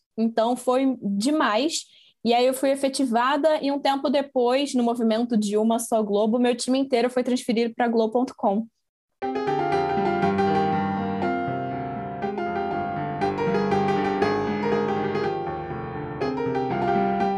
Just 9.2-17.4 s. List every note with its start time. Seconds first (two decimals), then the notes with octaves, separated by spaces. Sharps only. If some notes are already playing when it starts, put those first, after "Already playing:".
9.22 C4 G4
9.35 G#4
9.46 D3 G4
9.59 F4
9.71 F2 G4
9.89 G4
9.97 G3
10.05 F4
10.22 G2 G4
10.38 G4
10.47 D#3
10.55 G4
10.72 G2
10.97 A#3
11.22 C4 F4
11.47 C3
11.71 D2
11.96 G3
12.22 G#3 G4
12.38 F4
12.46 F2
12.55 G4
12.71 G1 F4
12.96 D3
13.21 G1 G4
13.38 A#4
13.47 G2
13.54 G#4
13.71 G1 G4
13.88 G4
13.96 D3
14.04 G4
14.22 G#1 G#4
14.47 G#2
14.63 A#4
14.71 G#1 G#4
14.88 G4
14.96 D#3
15.04 G4
15.15 G#4
15.21 F3 G4
15.46 D#2
15.70 F1
15.95 D3
16.21 C4 G#4
16.37 A#4
16.46 C3
16.55 G4
16.70 C2 F4
16.82 F4
16.88 G4
16.95 G3
17.20 G3 G4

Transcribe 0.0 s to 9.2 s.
então foi demais, e aí eu fui efetivada e um tempo depois, no movimento de uma só Globo, meu time inteiro foi transferido para Globo.com.